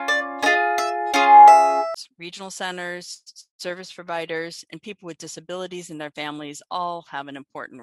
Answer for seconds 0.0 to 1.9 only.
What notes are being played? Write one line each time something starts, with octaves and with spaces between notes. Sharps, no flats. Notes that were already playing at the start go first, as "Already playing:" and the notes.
Already playing: C#4 F4
D5
C#4 F4 G#4 D#5
E5
C#4 F4 G#4 F5
E5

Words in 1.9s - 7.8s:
regional centers, service providers, and people with disabilities and their families all have an important